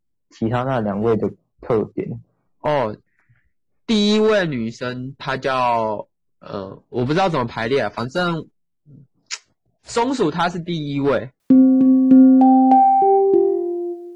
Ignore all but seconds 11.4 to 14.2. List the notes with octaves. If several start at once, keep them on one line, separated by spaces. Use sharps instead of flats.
C4
C4
C4
G5
G5
G4
F4